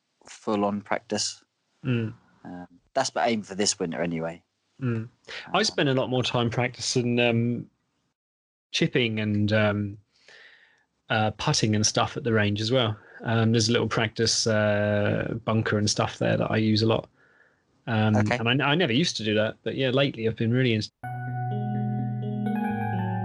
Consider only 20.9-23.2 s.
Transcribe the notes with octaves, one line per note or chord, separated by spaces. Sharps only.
B2 F#5
B2
G#3
B2
B2
G#3
A#3 F#5
G#5
G5
A2
G#5
F#3
A5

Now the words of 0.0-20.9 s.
full on practice. Mm. Um, that's my aim for this winter anyway. Mm. I spend a lot more time practicing um, chipping and um, uh, putting and stuff at the range as well. Um, there's a little practice uh, bunker and stuff there that I use a lot. Um, Okay. And I, I never used to do that, but yeah, lately I've been really into